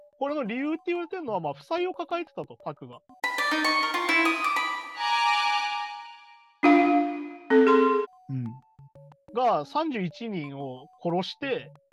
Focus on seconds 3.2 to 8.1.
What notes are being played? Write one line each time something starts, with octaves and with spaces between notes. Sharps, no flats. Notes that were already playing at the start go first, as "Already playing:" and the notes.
B5
D5
D#4
C#6
A#4
F4
E4
D#6
D6
B5
G#5 A#5 D6 F#6
D4 F4 F5
C4 A4
G#4 C6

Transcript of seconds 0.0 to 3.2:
これの理由って言われてるのは、まあ、負債を抱えてたと、パクが。